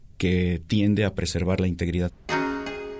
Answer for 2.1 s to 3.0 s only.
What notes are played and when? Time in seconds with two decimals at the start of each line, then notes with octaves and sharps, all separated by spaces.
2.29 C#4 D#4 F#4 G#4
2.66 G#4